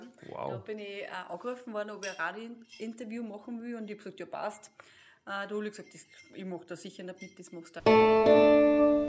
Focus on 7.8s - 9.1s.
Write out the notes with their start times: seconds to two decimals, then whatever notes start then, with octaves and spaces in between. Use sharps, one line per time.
7.86 A3
8.26 D4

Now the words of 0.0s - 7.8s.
Da Wow. bin ich äh, angerufen worden, ob ich ein Radiointerview machen will. Und ich habe gesagt, ja, passt. Äh, da habe ich gesagt, das, ich mache da sicher nicht mit, das machst du